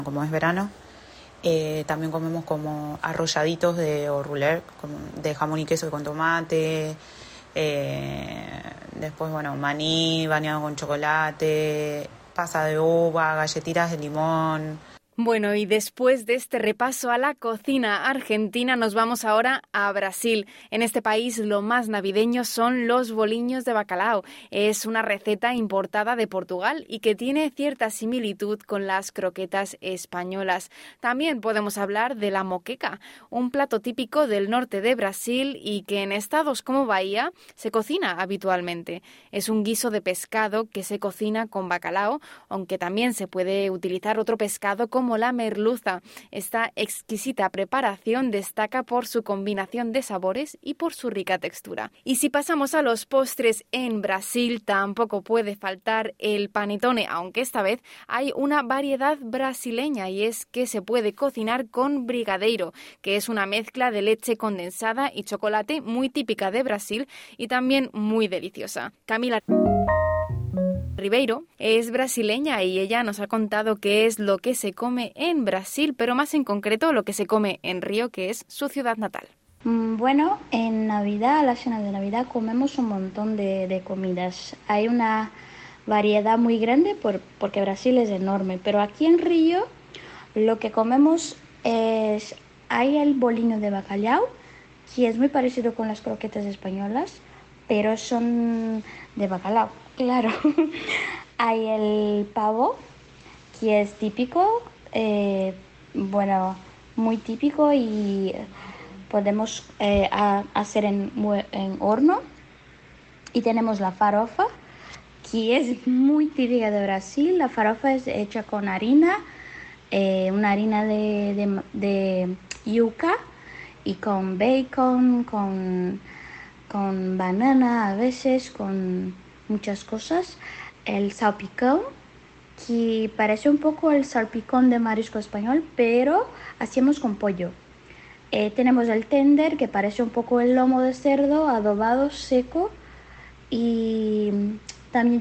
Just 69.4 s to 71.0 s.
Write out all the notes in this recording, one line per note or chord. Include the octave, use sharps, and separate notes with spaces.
G3 A#3 D4 E4 F#4 D#5
A1 G2 G3 G#4 E5 F5
G#1 F2 D#5 A#5 C6 A#6
C#2 G2 B2
F#3 C#5
E2 B2